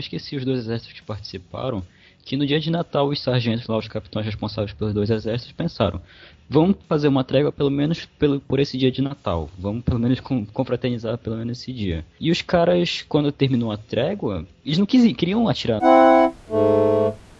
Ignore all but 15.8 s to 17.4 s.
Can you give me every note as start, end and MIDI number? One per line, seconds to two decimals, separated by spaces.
15.81 16.25 60
15.81 16.25 64
15.81 16.25 78
16.50 17.07 44
16.50 17.07 57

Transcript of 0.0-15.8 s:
esqueci os dois exércitos que participaram que no dia de Natal os sargentos lá, os capitães responsáveis pelos dois exércitos, pensaram: vamos fazer uma trégua pelo menos pelo, por esse dia de Natal, vamos pelo menos com, confraternizar pelo menos esse dia. E os caras, quando terminou a trégua, eles não quis, queriam atirar